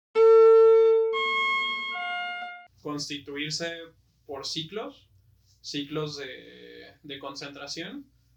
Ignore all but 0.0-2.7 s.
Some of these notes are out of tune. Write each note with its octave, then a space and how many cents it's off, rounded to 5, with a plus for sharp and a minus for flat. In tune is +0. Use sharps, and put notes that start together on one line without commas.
A4 +35
C#6 -40
F5 +30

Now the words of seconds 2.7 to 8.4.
constituirse por ciclos, ciclos de, de concentración,